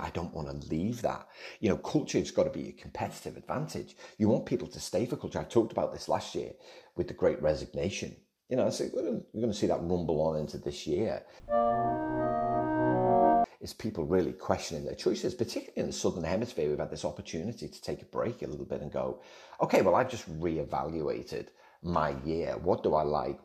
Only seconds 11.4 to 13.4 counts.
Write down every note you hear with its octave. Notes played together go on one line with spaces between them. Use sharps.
A#3 D5
B2
D#4
B2
A#3 D#5
B2
D#4
B2
F#3
A#3
D#4